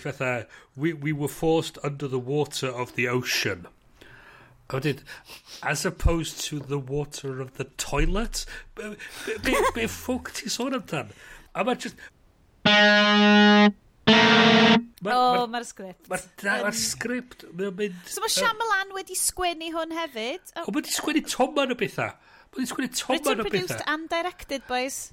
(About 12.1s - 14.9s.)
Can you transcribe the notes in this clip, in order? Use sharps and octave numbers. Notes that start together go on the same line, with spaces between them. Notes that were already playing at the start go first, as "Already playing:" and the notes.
G#3
A3 A#3